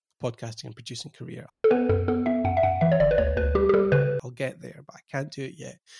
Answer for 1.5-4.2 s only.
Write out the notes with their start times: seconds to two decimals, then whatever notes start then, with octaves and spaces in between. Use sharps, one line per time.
1.64 A4
1.71 B3 B4
1.89 F#2 A4
2.08 B3 A4
2.26 B3 E5
2.44 F#2 F#5
2.57 E5
2.63 F#2 F#5
2.81 E3 E5
2.92 C#5
3.00 G1 D5
3.11 B4
3.18 D2 C#5
3.37 D2 B4
3.55 G3 G4
3.69 G4
3.74 G3 A4
3.92 C#3 B4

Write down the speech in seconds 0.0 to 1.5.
podcasting and producing career.